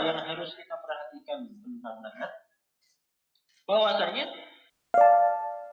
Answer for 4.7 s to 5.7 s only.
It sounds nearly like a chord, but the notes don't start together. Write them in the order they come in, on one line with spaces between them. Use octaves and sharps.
F5 D5 A5